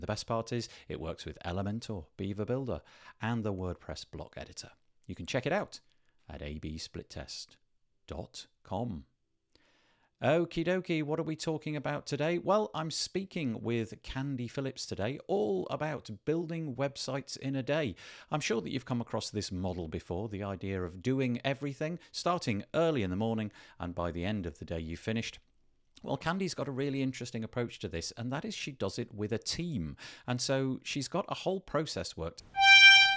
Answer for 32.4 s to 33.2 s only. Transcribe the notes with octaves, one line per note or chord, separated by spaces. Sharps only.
G5